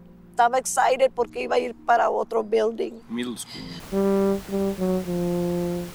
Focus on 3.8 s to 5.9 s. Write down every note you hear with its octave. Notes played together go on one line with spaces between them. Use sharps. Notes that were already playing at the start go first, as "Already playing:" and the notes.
G3
G3
F#3
F3